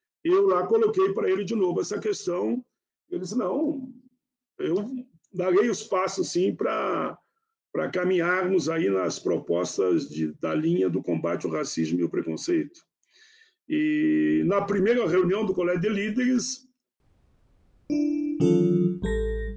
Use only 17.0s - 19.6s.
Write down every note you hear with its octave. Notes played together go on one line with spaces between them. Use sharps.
D4 E4
D#3 E3 F#3 C#4 F4 A4
A1 G3 A4 A#6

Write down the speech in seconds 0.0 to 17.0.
Eu lá coloquei para ele de novo essa questão. Ele disse: Não, eu darei os passos sim para para caminharmos aí nas propostas de, da linha do combate ao racismo e ao preconceito. E na primeira reunião do Colégio de Líderes,